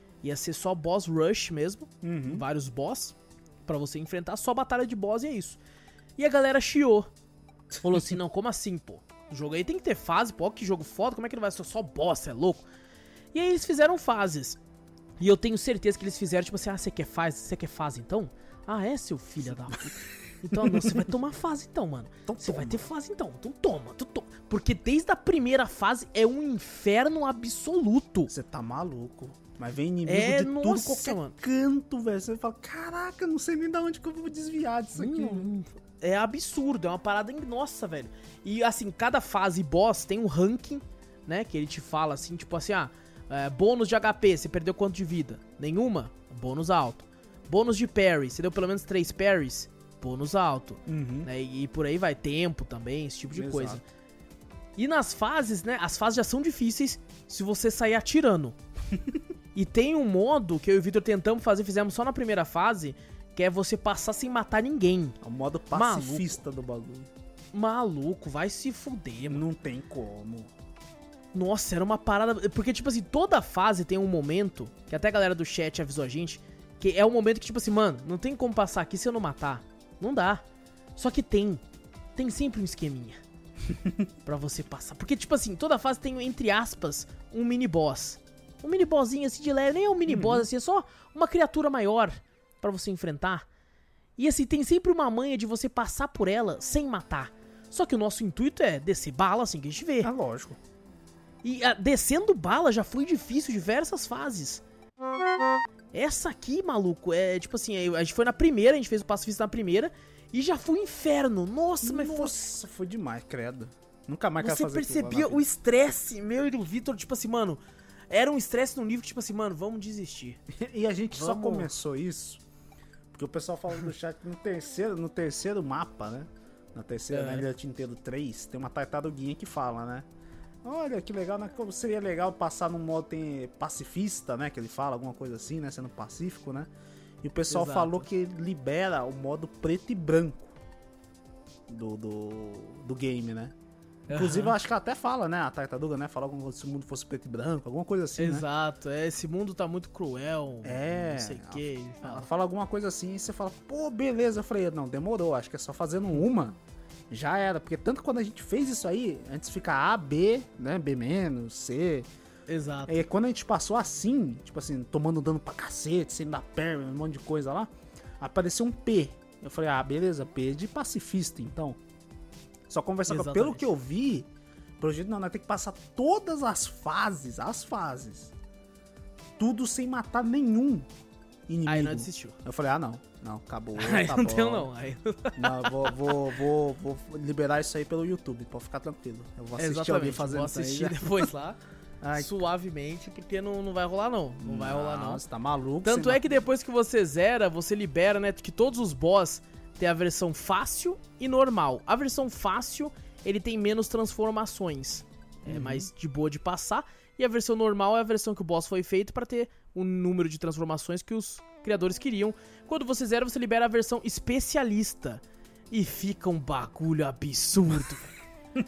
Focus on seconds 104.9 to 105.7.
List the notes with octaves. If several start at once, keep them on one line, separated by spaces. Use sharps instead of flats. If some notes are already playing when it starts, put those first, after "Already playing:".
C4
C#6
F#4
C6
C4 A#5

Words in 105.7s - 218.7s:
Essa aqui, maluco, é tipo assim, é, a gente foi na primeira, a gente fez o pacifista na primeira e já foi um inferno. Nossa, mas foi, Nossa, foi demais, credo. Nunca mais você aquilo percebia na o estresse meu e do Vitor, tipo assim, mano, era um estresse no nível que tipo assim, mano, vamos desistir. E a gente só Vamos. começou isso porque o pessoal falou no chat que no terceiro, no terceiro mapa, né? Na terceira, É. na Ilha Tinteiro 3, tem uma tartaruguinha que fala, né? Olha que legal, né? Como seria legal passar num modo tem pacifista, né? Que ele fala, alguma coisa assim, né? Sendo pacífico, né? E o pessoal Exato. falou que libera o modo preto e branco do, do, do game, né? Inclusive, Aham. eu acho que ela até fala, né? A tartaruga, né? Fala como se o mundo fosse preto e branco, alguma coisa assim, né? Exato, é, esse mundo tá muito cruel. É, Não sei o que. ele Ela fala. fala alguma coisa assim e você fala, pô, beleza. Eu falei, não, demorou. Acho que é só fazendo uma. Já era. Porque tanto quando a gente fez isso aí, antes fica A, B, né? B menos, C. Exato. E quando a gente passou assim, tipo assim, tomando dano pra cacete, sendo da perna, um monte de coisa lá, apareceu um P. Eu falei, ah, beleza, P de pacifista, então. Só conversar com. Pelo que eu vi, jeito não, nós tem que passar todas as fases, as fases. Tudo sem matar nenhum inimigo. Aí não desistiu. Eu falei, ah, não. Não, acabou. Aí tá não bom. tem não. Aí... Não, vou, vou, vou, vou liberar isso aí pelo YouTube, pode ficar tranquilo. Eu vou assistir alguém Exatamente. fazendo Vou isso aí. assistir já. depois lá, Ai, suavemente, porque não, não vai rolar não. Não, vai rolar não. Você tá maluco? Tanto é que depois que você zera, você libera, né, que todos os boss tem a versão fácil e normal. A versão fácil, ele tem menos transformações. É Uhum. mais de boa de passar. E a versão normal é a versão que o boss foi feito pra ter o número de transformações que os criadores queriam. Quando você zera, você libera a versão especialista. E fica um bagulho absurdo.